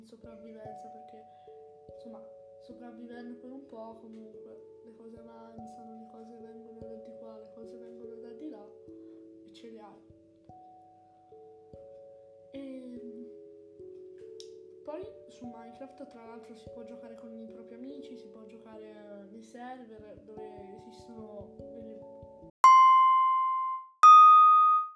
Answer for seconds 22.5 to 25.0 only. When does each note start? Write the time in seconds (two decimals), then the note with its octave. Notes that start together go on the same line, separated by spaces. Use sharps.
22.64 C6
24.03 D#6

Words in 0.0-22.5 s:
sopravvivenza, perché insomma, sopravvivendo per un po' comunque le cose avanzano, su Minecraft tra l'altro si può giocare con i propri amici, si può giocare nei server dove esistono delle